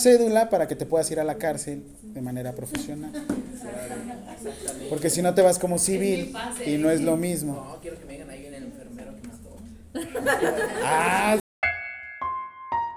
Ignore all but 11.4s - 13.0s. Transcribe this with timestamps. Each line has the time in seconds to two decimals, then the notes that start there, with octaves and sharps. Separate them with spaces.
11.63 F#6 G#6 C7 C#7 E7
12.22 C6
12.72 A#5